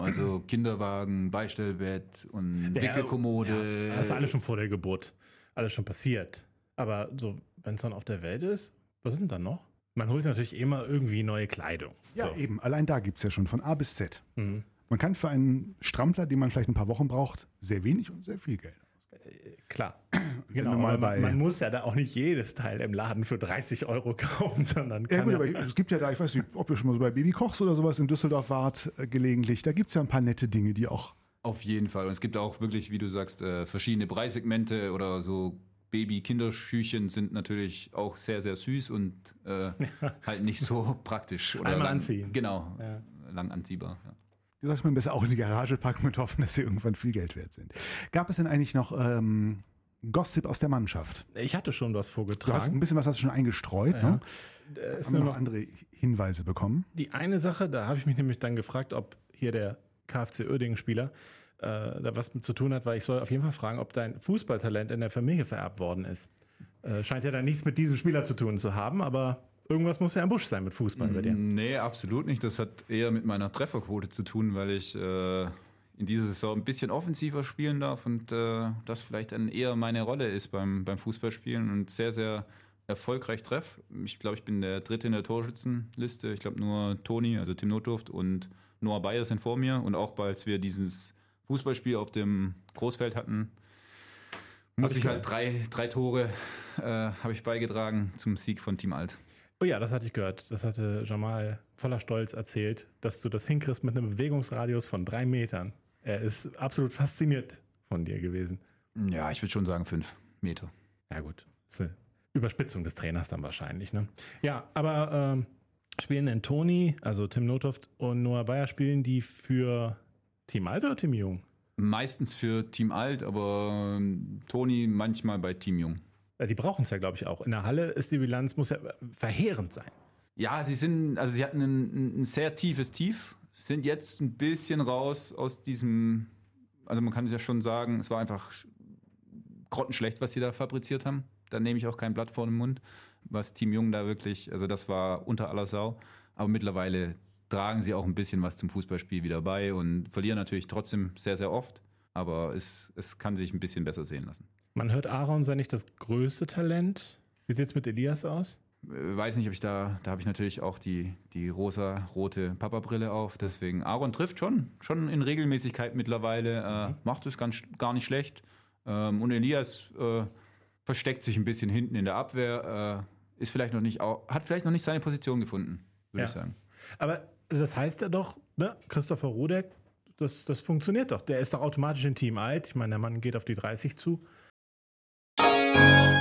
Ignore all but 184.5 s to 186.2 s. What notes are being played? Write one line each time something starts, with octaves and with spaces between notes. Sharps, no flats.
C#4 G#4 A#4 F5 D#6
F#1 G#5 D7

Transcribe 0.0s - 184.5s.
Also Kinderwagen, Beistellbett und Wickelkommode. Ja, das ist alles schon vor der Geburt. Alles schon passiert. Aber so, wenn es dann auf der Welt ist, was ist denn dann noch? Man holt natürlich immer irgendwie neue Kleidung. Ja, so. eben. Allein da gibt es ja schon von A bis Z. Mhm. Man kann für einen Strampler, den man vielleicht ein paar Wochen braucht, sehr wenig und sehr viel Geld. Klar. Genau, du mal bei- man, man muss ja da auch nicht jedes Teil im Laden für 30 Euro kaufen, sondern Ja kann gut, ja, aber es gibt ja da, ich weiß nicht, ob ihr schon mal so bei Baby Kochs oder sowas in Düsseldorf wart, äh, gelegentlich. Da gibt es ja ein paar nette Dinge, die auch. Auf jeden Fall. Und es gibt auch wirklich, wie du sagst, äh, verschiedene Preissegmente oder so Baby-Kinderschüchen sind natürlich auch sehr, sehr süß und äh, halt nicht so praktisch. Oder Einmal lang, anziehen. Genau, lang anziehbar. Ja. Die sollte man besser auch in die Garage packen und hoffen, dass sie irgendwann viel Geld wert sind. Gab es denn eigentlich noch ähm, Gossip aus der Mannschaft? ich hatte schon was Du hast ein vorgetragen. bisschen was hast du schon eingestreut. Ne? Es ist Haben wir nur noch noch andere Hinweise bekommen? die eine Sache, da habe ich mich nämlich dann gefragt, ob hier der KfC Uerdingen-Spieler äh, da was mit zu tun hat, weil ich soll auf jeden Fall fragen, ob dein Fußballtalent in der Familie vererbt worden ist. Äh, scheint ja dann nichts mit diesem Spieler zu tun zu haben, aber irgendwas muss ja im Busch sein mit Fußball bei dir. Nee, absolut nicht. Das hat eher mit meiner Trefferquote zu tun, weil ich äh, in dieser Saison ein bisschen offensiver spielen darf und äh, das vielleicht dann eher meine Rolle ist beim, beim Fußballspielen und sehr, sehr erfolgreich treff. Ich glaube, ich bin der Dritte in der Torschützenliste. Ich glaube, nur Toni, also Tim Notdurft und Noah Bayer sind vor mir. Und auch als wir dieses Fußballspiel auf dem Großfeld hatten, muss ich halt drei, drei Tore äh, habe ich beigetragen zum Sieg von Team Alt. Oh ja, das hatte ich gehört. Das hatte Jamal voller Stolz erzählt, dass du das hinkriegst mit einem Bewegungsradius von drei Metern. Er ist absolut fasziniert von dir gewesen. Ja, ich würde schon sagen fünf Meter. Ja, gut. Das ist eine Überspitzung des Trainers dann wahrscheinlich. Ne? Ja, aber ähm, spielen denn Toni, also Tim Nothoft und Noah Bayer, spielen die für Team Alt oder Team Jung? Meistens für Team Alt, aber ähm, Toni manchmal bei Team Jung. Ja, Die brauchen es ja, glaube ich, auch. In der Halle ist die Bilanz, muss ja verheerend sein. Ja, sie sind, also sie hatten ein, ein sehr tiefes Tief, sind jetzt ein bisschen raus aus diesem, also man kann es ja schon sagen, es war einfach sch- grottenschlecht, was sie da fabriziert haben. Da nehme ich auch kein Blatt vor den Mund, was Team Jung da wirklich, also das war unter aller Sau. Aber mittlerweile tragen sie auch ein bisschen was zum Fußballspiel wieder bei und verlieren natürlich trotzdem sehr, sehr oft. Aber es, es kann sich ein bisschen besser sehen lassen. Man hört, Aaron sei nicht das größte Talent. Wie sieht es mit Elias aus? Äh, weiß nicht, ob ich da, da habe ich natürlich auch die, die rosa-rote Papa-Brille auf. Deswegen, Aaron trifft schon, schon in Regelmäßigkeit mittlerweile, äh, macht es ganz, gar nicht schlecht. Ähm, und Elias äh, versteckt sich ein bisschen hinten in der Abwehr, äh, ist vielleicht noch nicht, hat vielleicht noch nicht seine Position gefunden, würde Ja. ich sagen. Aber das heißt ja doch, ne, Christopher Rudek, das, das funktioniert doch. Der ist doch automatisch in Team Alt. Ich meine, der Mann geht auf die 30 zu.